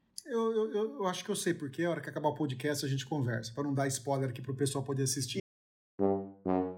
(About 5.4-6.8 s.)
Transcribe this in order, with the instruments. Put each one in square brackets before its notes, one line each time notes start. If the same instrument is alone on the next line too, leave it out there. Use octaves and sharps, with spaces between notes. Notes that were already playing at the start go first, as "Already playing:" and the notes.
[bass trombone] G2
F#2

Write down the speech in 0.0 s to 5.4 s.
Eu, eu, eu acho que eu sei porque a hora que acabar o podcast a gente conversa, para não dar spoiler aqui pro pessoal poder assistir.